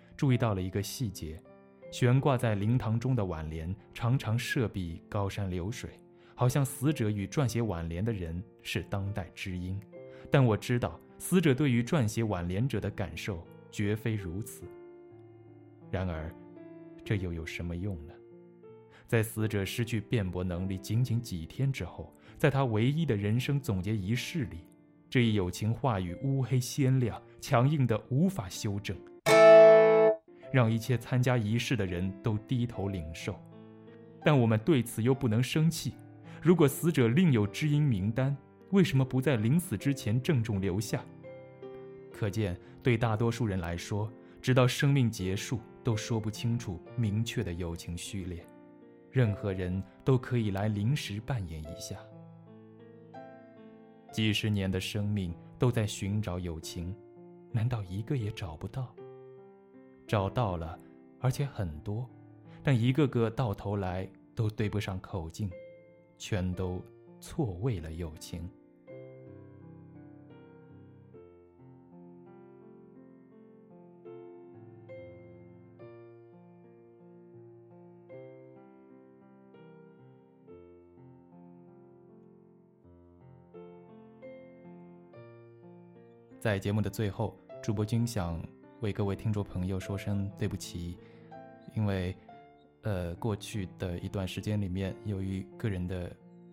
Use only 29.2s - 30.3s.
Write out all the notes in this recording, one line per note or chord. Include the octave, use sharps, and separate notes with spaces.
E3 A3 E4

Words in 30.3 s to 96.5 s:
让一切参加仪式的人都低头领受。但我们对此又不能生气。如果死者另有知音名单，为什么不在临死之前郑重留下？可见，对大多数人来说，直到生命结束，都说不清楚明确的友情序列，任何人都可以来临时扮演一下。几十年的生命都在寻找友情，难道一个也找不到？找到了，而且很多，但一个个到头来都对不上口径，全都错位了友情。在节目的最后，主播君想为各位听众朋友说声对不起，因为，呃，过去的一段时间里面，由于个人的